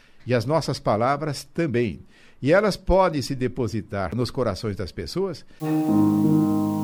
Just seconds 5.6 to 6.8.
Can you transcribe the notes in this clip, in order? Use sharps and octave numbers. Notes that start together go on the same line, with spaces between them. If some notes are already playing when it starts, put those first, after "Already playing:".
Already playing: D#3
G#2
D#3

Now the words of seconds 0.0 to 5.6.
E as nossas palavras também. E elas podem se depositar nos corações das pessoas